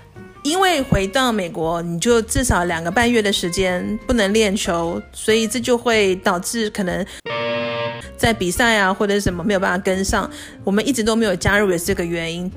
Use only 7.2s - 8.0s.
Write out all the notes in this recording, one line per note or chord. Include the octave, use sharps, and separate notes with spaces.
A#4 D5